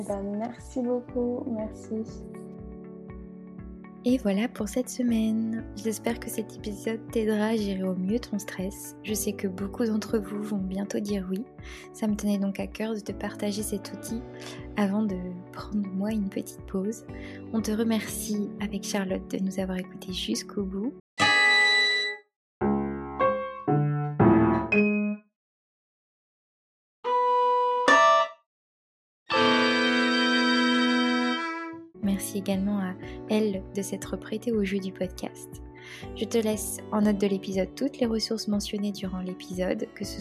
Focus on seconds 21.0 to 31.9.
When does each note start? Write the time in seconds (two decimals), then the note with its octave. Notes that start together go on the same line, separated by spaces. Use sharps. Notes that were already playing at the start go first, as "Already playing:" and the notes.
21.20 G#4 D5 E5 B6
22.61 C#2
23.20 C5 C#6
23.68 D3
24.19 D#1 F2 A2
24.72 G#3 D#7
27.04 B4
27.88 D5 E5 A#5
29.32 B3 E4 A4 C5 A5 D6 G6 A#6